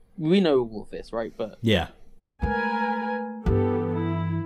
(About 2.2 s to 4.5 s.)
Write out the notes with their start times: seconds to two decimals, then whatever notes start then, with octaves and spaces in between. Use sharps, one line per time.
2.42 G#3 A3 A#4 B4 G#5
3.46 G2 E3 B3 G4 A4
3.97 E4